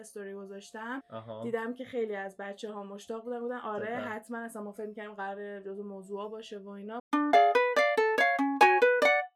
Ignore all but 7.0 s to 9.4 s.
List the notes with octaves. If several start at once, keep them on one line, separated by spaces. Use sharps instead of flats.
D4
G#4 D5 F5
B4
D5 F5
A4
C#5 F5
C#4
F#4 C#5 G#5
B4
D5 F#5